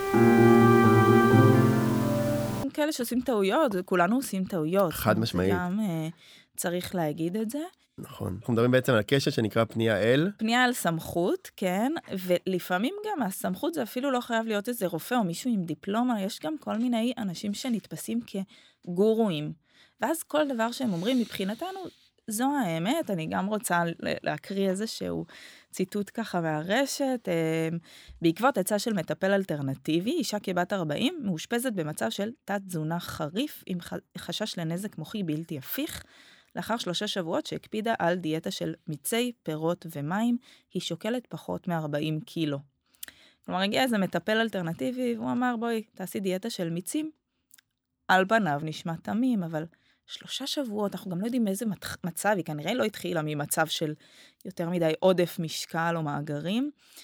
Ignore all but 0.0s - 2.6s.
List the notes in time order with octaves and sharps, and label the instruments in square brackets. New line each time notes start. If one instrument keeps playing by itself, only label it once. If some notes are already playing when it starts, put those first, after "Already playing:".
Already playing: [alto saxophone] G4
[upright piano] A#2
A#2
A#2
A2
A#2
A2 C3
[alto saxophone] F4
D#4
D4
D4
G3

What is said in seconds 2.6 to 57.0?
כאלה שעושים טעויות כולנו עושים טעויות. חד משמעית. גם uh, צריך להגיד את זה. נכון אנחנו מדברים בעצם על קשר שנקרא פנייה אל פנייה אל סמכות כן ולפעמים גם הסמכות זה אפילו לא חייב להיות איזה רופא או מישהו עם דיפלומה יש גם כל מיני אנשים שנתפסים כגורואים. ואז כל דבר שהם אומרים מבחינתנו זו האמת אני גם רוצה להקריא איזה שהוא ציטוט ככה מהרשת אה, בעקבות עצה של מטפל אלטרנטיבי אישה כבת 40 מאושפזת במצב של תת תזונה חריף עם חשש לנזק מוחי בלתי הפיך. לאחר שלושה שבועות שהקפידה על דיאטה של מיצי פירות ומים היא שוקלת פחות מ-40 קילו. כלומר הגיע איזה מטפל אלטרנטיבי והוא אמר בואי תעשי דיאטה של מיצים. על פניו נשמע תמים אבל שלושה שבועות אנחנו גם לא יודעים מאיזה מצב היא כנראה לא התחילה ממצב של יותר מדי עודף משקל או מאגרים.